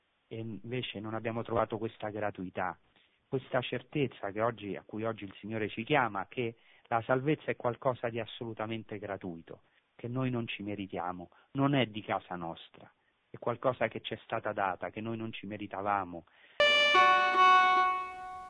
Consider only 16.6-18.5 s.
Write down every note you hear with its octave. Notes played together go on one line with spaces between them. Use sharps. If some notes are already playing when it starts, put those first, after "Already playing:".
Already playing: D5
F#4
F#4